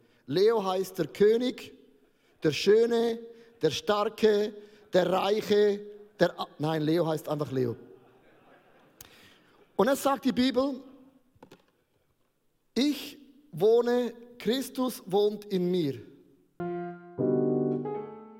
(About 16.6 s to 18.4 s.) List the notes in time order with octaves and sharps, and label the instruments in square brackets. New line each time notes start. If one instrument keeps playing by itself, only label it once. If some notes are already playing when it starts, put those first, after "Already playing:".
Already playing: [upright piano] F3 F4
[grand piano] D3 G3 B3 D#4 F#4
[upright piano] G#4
A3 A4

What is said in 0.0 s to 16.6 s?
Leo heißt der König, der Schöne, der Starke, der Reiche, der... Nein, Leo heißt einfach Leo. Und es sagt die Bibel, ich wohne, Christus wohnt in mir.